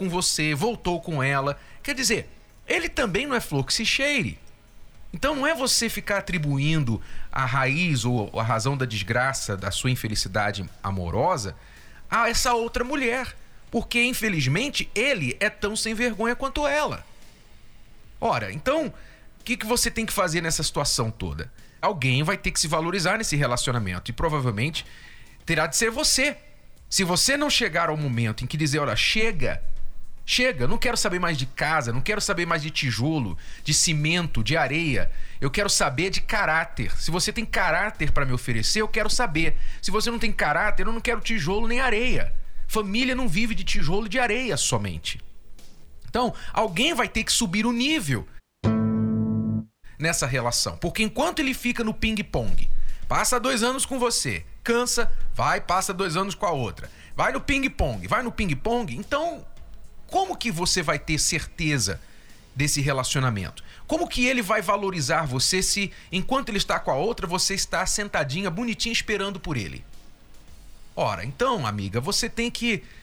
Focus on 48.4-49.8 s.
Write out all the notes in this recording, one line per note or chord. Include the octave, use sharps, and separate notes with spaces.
G#1 A2 D3 A3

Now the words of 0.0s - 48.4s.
com você, voltou com ela. Quer dizer, ele também não é flor que se cheire. Então não é você ficar atribuindo a raiz ou a razão da desgraça, da sua infelicidade amorosa a essa outra mulher. Porque, infelizmente, ele é tão sem vergonha quanto ela. Ora, então, o que, que você tem que fazer nessa situação toda? Alguém vai ter que se valorizar nesse relacionamento e provavelmente terá de ser você. Se você não chegar ao momento em que dizer, olha, chega, Chega, não quero saber mais de casa, não quero saber mais de tijolo, de cimento, de areia. Eu quero saber de caráter. Se você tem caráter para me oferecer, eu quero saber. Se você não tem caráter, eu não quero tijolo nem areia. Família não vive de tijolo e de areia somente. Então, alguém vai ter que subir o nível